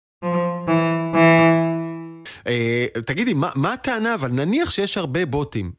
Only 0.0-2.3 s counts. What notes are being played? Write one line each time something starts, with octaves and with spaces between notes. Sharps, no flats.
F3
E3
E3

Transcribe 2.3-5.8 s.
אה, תגידי, מה, מה הטענה? אבל נניח שיש הרבה בוטים.